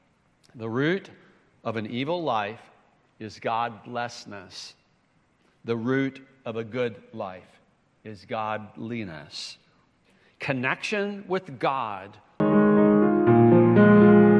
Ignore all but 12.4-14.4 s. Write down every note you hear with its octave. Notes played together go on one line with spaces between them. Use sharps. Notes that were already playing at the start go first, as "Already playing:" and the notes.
Already playing: D#3 G#3 D#4 C#5
G#3
D#4
F4
A#2
F3
G#3
F4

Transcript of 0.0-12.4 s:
The root of an evil life is godlessness. The root of a good life is godliness. Connection with God,